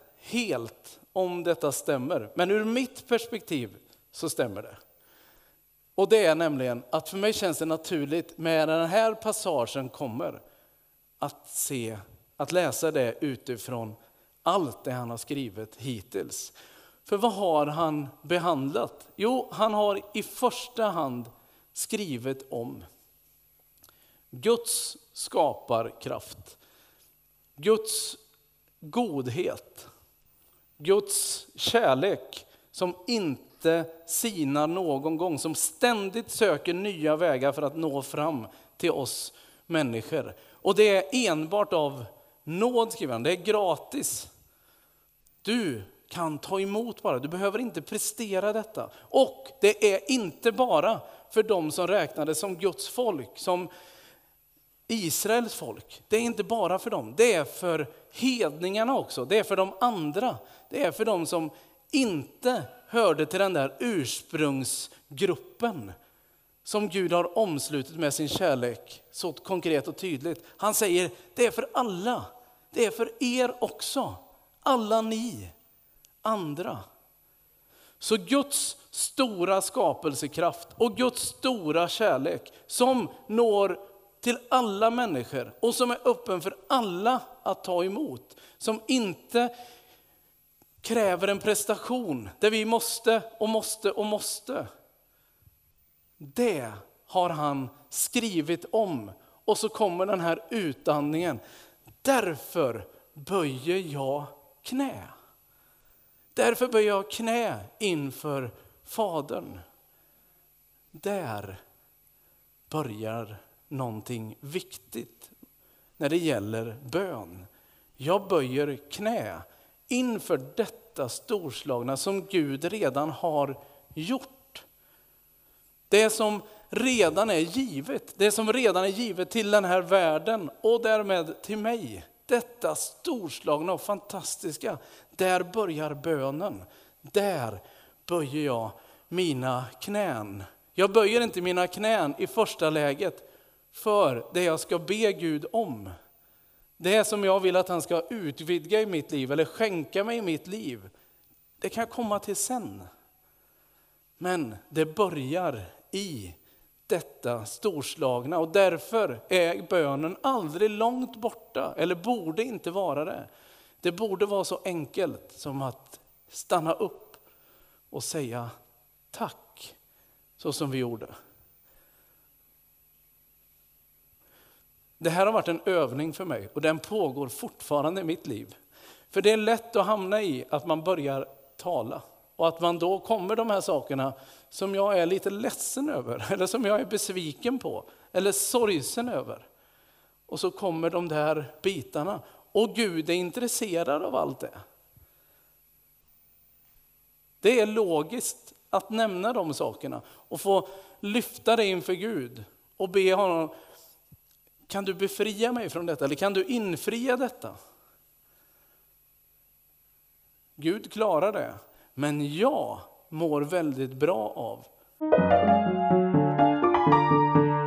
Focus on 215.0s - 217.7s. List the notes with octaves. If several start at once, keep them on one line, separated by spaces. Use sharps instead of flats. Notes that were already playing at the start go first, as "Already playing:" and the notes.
Already playing: D#4
B4 D#5
F#2
D5 F5
G#3
F5 G#5
F#3
F#3
D3
D4 F5 G#5
F4 D6
G#5 B5
D3
A#5 D6
D3
D3